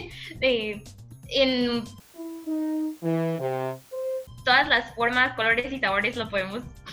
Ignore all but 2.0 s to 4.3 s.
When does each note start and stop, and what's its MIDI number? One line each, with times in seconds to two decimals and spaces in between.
2.15 2.41 64
2.46 2.88 63
3.03 3.35 52
3.39 3.71 48
3.93 4.19 72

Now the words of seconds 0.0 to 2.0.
eh, en